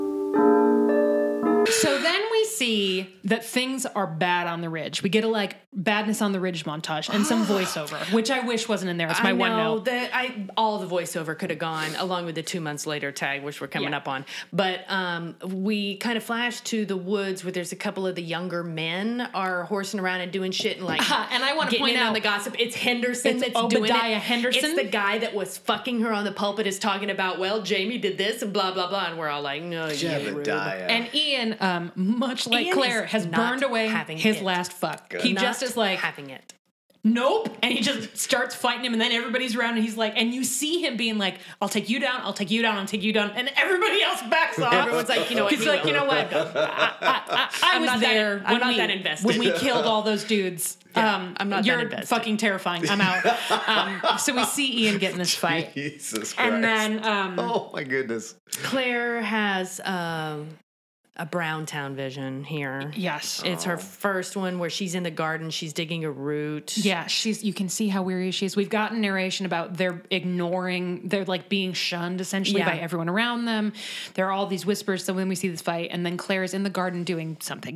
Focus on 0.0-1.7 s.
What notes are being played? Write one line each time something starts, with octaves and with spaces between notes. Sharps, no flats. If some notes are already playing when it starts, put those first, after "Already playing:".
Already playing: D4 G4
A#3 D4 G#4
D5
A#3 D#4 G#4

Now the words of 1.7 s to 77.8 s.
So then we see that things are bad on the ridge. We get a like badness on the ridge montage and some voiceover, which I wish wasn't in there. It's my I one know note. that I all the voiceover could have gone along with the two months later tag, which we're coming Yeah. up on. But um, we kind of flash to the woods where there's a couple of the younger men are horsing around and doing shit and like. And I wanna getting point in out- on the gossip. It's Henderson It's that's doing Obadiah it. Henderson. It's the guy that was fucking her on the pulpit is talking about. Well, Jamie did this and blah blah blah, and we're all like, no, you rude. Jebediah. And Ian, um, much like Ian Claire, has burned away his it. last fuck. Good. He Not just is like, having it. Nope. And he just starts fighting him, and then everybody's around, and he's like, and you see him being like, I'll take you down, I'll take you down, I'll take you down. And everybody else backs off. Everyone's like, you know what, He's like, you know what? I, I, I, I was not that- there I'm when not we, that invested. when we killed all those dudes. Yeah, um, I'm not You're invested. fucking terrifying. I'm out. Um, so we see Ian get in this fight. Jesus Christ. And then um, oh my goodness. Claire has um, a Browntown vision here. Yes. It's her first one where she's in the garden, she's digging a root. Yeah, she's. You can see how weary she is. We've gotten narration about they're ignoring. They're like being shunned essentially Yeah. by everyone around them. There are all these whispers. So when we see this fight, and then Claire is in the garden doing something